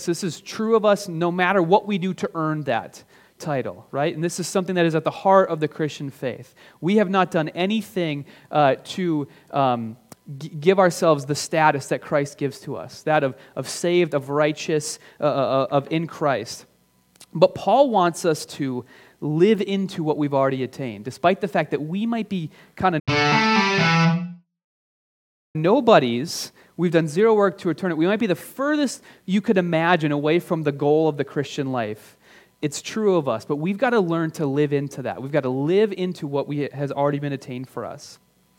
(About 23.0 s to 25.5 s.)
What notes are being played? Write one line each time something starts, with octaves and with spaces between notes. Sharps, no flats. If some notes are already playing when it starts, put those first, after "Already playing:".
D3
A3
G3
E3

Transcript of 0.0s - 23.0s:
This is true of us no matter what we do to earn that title, right? And this is something that is at the heart of the Christian faith. We have not done anything uh, to um, g- give ourselves the status that Christ gives to us that of, of saved, of righteous, uh, uh, uh, of in Christ. But Paul wants us to live into what we've already attained, despite the fact that we might be kind of